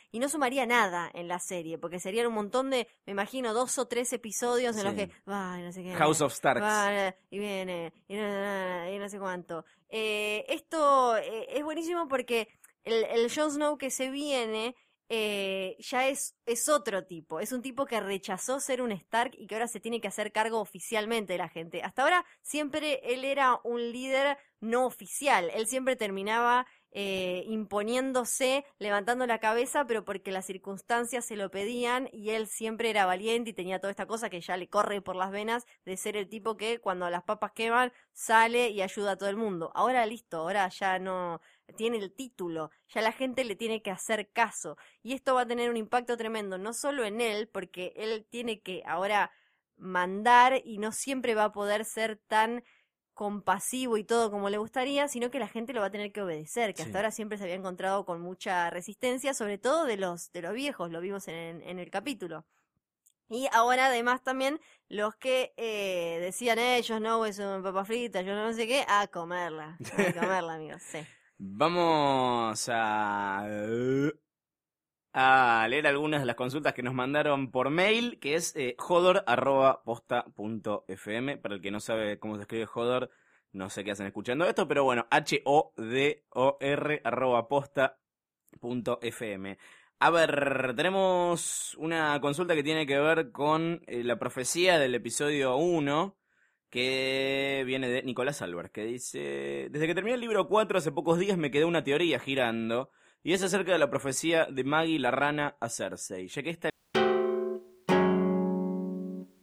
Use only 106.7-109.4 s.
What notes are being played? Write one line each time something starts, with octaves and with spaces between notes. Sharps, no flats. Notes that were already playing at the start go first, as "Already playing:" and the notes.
A3 F#4 G4 C5
F#3 G#3 C#4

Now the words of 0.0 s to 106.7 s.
y no sumaría nada en la serie porque serían un montón de, me imagino, dos o tres episodios en los que va y no sé qué. House of Starks. va, y viene y no, y no sé cuánto. Eh, esto eh, es buenísimo porque el, el Jon Snow que se viene eh, ya es, es otro tipo. Es un tipo que rechazó ser un Stark y que ahora se tiene que hacer cargo oficialmente de la gente. Hasta ahora siempre él era un líder no oficial. Él siempre terminaba eh, imponiéndose, levantando la cabeza, pero porque las circunstancias se lo pedían y él siempre era valiente y tenía toda esta cosa que ya le corre por las venas de ser el tipo que cuando las papas queman sale y ayuda a todo el mundo. Ahora listo, ahora ya no tiene el título, ya la gente le tiene que hacer caso y esto va a tener un impacto tremendo, no solo en él, porque él tiene que ahora mandar y no siempre va a poder ser tan compasivo y todo como le gustaría, sino que la gente lo va a tener que obedecer, que Sí. hasta ahora siempre se había encontrado con mucha resistencia, sobre todo de los, de los viejos, lo vimos en, en el capítulo. Y ahora además también los que eh, decían ellos, no, es un papa frita, yo no sé qué, a comerla, a comerla, amigos, sí. Vamos a... leer algunas de las consultas que nos mandaron por mail, que es eh, jodor.posta.fm. Para el que no sabe cómo se escribe jodor, no sé qué hacen escuchando esto, pero bueno, H-O-D-O-R. A ver, tenemos una consulta que tiene que ver con eh, la profecía del episodio 1, que viene de Nicolás Álvarez, que dice, desde que terminé el libro 4 hace pocos días me quedó una teoría girando, y es acerca de la profecía de Maggie la rana a Cersei, ya que esta